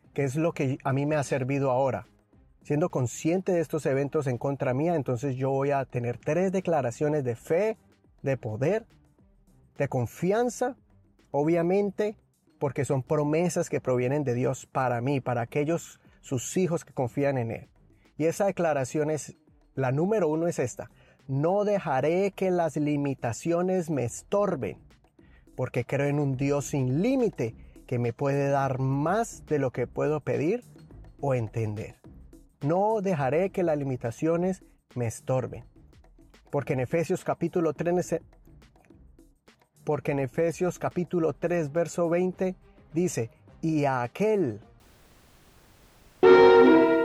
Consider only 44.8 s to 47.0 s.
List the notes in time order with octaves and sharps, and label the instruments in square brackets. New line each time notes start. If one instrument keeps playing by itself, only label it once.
[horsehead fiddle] C4 A#4 [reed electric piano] F#4
[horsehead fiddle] E4 A#4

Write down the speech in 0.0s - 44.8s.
que es lo que a mí me ha servido ahora. Siendo consciente de estos eventos en contra mía, entonces yo voy a tener tres declaraciones de fe, de poder de confianza, obviamente, porque son promesas que provienen de Dios para mí, para aquellos sus hijos que confían en Él. Y esa declaración es, la número uno es esta, no dejaré que las limitaciones me estorben, porque creo en un Dios sin límite que me puede dar más de lo que puedo pedir o entender. No dejaré que las limitaciones me estorben. Porque en Efesios capítulo 3, porque en Efesios capítulo 3 verso 20 dice, y a aquel,